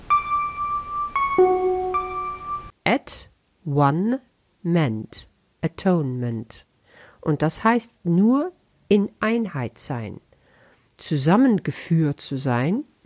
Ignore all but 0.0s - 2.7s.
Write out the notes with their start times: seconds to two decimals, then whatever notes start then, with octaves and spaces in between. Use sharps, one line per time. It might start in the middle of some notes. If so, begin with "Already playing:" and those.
0.10 D6
1.16 C#6
1.38 F#4
1.94 D6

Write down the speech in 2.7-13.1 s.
At, one, ment. Atonement. Und das heißt nur in Einheit sein. Zusammengeführt zu sein,